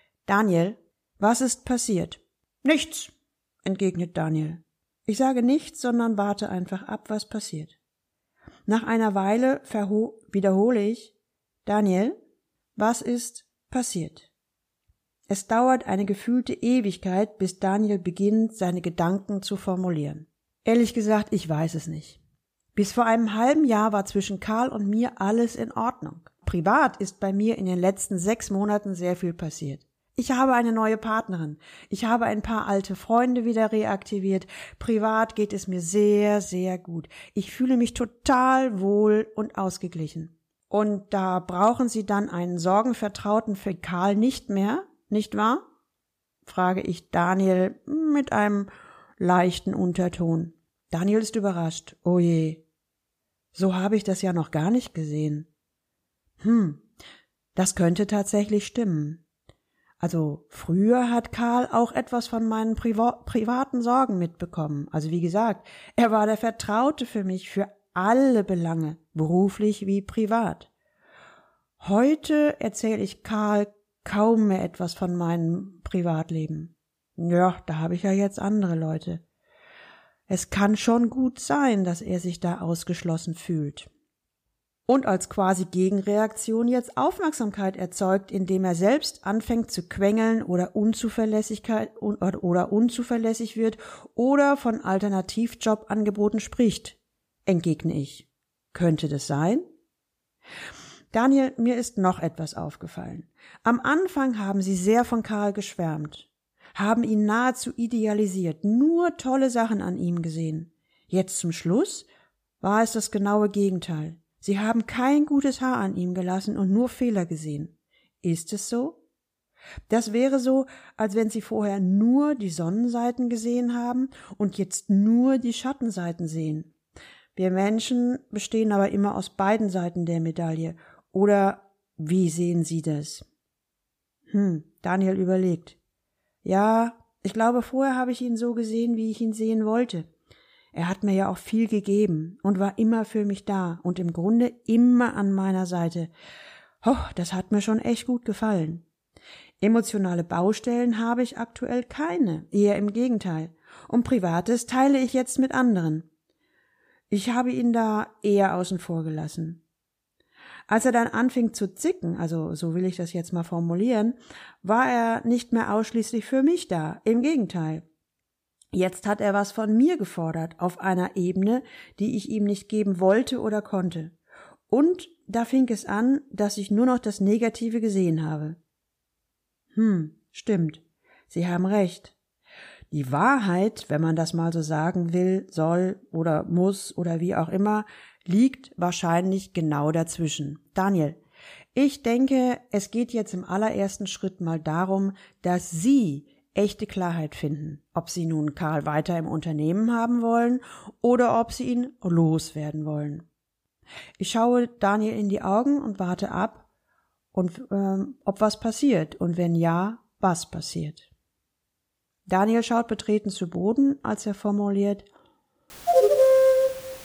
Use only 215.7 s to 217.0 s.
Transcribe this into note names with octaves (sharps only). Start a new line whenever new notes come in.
F5
C5
G#4
D5
C5